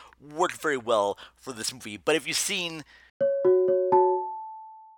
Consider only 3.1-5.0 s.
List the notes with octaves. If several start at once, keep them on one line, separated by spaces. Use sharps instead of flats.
C#5
F#4
C#5
F#4 A5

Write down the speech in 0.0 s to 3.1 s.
worked very well for this movie. But if you've seen